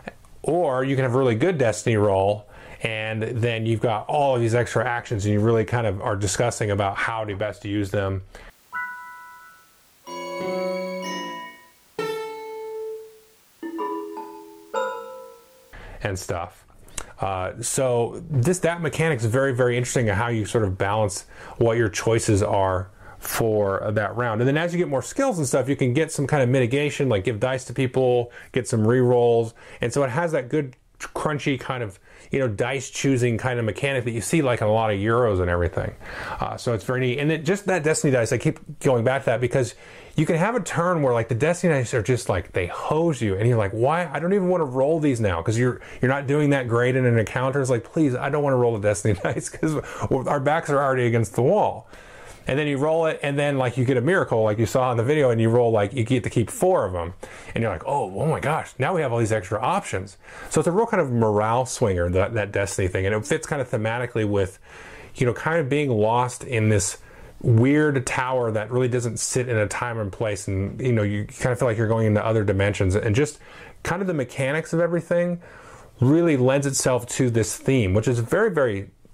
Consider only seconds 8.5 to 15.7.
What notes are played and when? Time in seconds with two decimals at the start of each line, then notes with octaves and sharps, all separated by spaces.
8.73 B5 E6 F#6 B6
10.07 F2 C#5 B5 C#7
10.41 F#3
11.02 A#1 E4 B5 A#6 C#7
11.99 A4
13.63 E4
13.79 E4 G#4 B5
14.17 A5
14.74 A#4 C5 A5 B5 E6